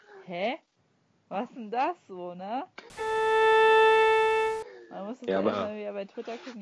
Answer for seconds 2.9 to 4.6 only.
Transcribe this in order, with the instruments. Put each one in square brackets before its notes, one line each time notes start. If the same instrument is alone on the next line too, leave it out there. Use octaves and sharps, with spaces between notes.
[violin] A4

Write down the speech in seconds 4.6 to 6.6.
Man muss es ja, aber... wieder bei Twitter gucken.